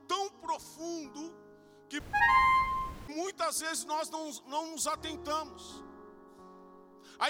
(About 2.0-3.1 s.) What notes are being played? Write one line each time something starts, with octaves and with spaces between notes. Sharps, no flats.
G#5
A#5
C6